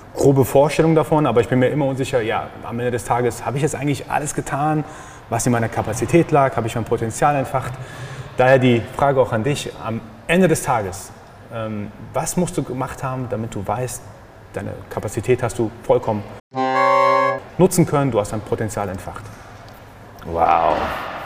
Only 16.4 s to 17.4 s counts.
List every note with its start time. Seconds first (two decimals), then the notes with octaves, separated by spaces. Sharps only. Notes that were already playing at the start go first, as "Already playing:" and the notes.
16.54 C3
16.75 C#5 C6